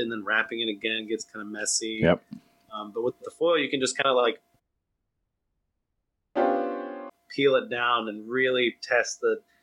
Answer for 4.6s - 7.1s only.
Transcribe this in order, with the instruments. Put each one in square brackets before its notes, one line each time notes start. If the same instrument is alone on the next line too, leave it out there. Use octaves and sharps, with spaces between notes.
[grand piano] B3 C#4 D4 F4 G4 C5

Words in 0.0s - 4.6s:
and then wrapping it again gets kind of messy. Yep. Um, but with the foil, you can just kind of like